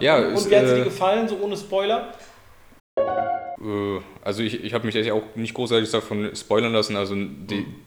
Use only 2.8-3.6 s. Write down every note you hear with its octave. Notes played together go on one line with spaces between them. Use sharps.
C#5
F#5
F5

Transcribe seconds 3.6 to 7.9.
Also ich, ich habe mich auch nicht großartig davon spoilern lassen. Also die, mhm.